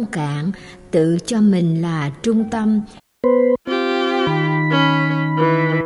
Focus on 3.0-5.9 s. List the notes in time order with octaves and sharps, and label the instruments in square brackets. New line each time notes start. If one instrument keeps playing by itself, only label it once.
[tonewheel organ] B3 B4 C5
[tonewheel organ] C4 [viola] F4 G4
[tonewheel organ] D#3 B5
[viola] C#4
E3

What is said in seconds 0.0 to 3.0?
cạn, tự cho mình là trung tâm,